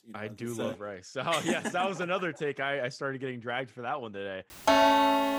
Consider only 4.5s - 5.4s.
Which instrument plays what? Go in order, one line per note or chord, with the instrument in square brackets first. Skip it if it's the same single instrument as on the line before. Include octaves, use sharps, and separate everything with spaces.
[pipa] A3 [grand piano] C#4